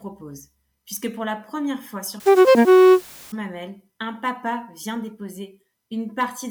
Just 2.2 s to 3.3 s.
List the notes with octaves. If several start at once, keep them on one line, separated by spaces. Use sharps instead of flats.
G4
F#4
C5
A#3
F#4